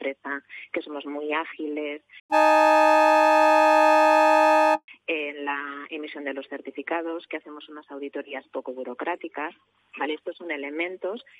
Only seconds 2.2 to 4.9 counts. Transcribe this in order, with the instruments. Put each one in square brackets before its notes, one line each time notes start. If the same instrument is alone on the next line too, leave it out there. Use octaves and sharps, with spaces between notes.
[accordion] D#4 G#5 A5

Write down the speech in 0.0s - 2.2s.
empresa que somos muy ágiles